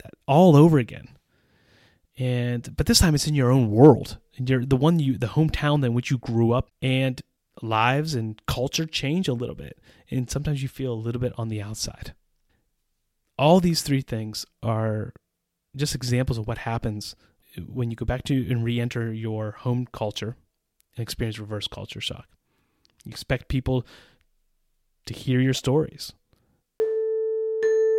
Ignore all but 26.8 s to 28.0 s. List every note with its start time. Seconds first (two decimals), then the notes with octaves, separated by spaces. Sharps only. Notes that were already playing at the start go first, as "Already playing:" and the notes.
Already playing: A4
27.63 A4